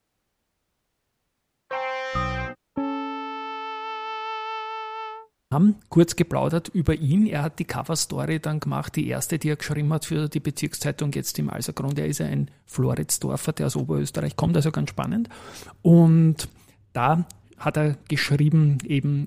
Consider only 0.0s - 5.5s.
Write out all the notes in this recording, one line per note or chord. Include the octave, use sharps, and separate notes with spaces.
C4 C5 G5 G#5 A#5 C#6
B1 D#6
C#4 A4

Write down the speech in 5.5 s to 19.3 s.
haben kurz geplaudert über ihn. Er hat die Cover-Story dann gemacht, die erste, die er geschrieben hat für die Bezirkszeitung jetzt im Alsergrund. Er ist ja ein Floridsdorfer, der aus Oberösterreich kommt, also ganz spannend. Und da hat er geschrieben eben